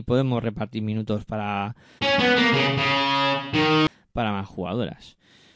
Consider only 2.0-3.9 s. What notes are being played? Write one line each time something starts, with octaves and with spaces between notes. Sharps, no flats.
C#4
B3
A#3
C#3
C#3
D#3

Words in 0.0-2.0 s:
podemos repartir minutos para,